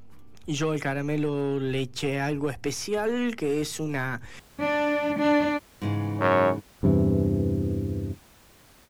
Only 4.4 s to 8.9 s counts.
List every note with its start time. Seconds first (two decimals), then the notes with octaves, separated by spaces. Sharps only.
4.61 D4
5.19 D4
5.82 G#2 C#3 E3
6.20 F#2 C#5
6.83 E2 G2 C3 E3